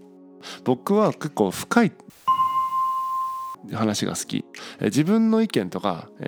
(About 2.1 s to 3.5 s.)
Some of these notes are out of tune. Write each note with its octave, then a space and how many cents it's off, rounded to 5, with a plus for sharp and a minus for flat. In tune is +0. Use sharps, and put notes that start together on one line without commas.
C6 +5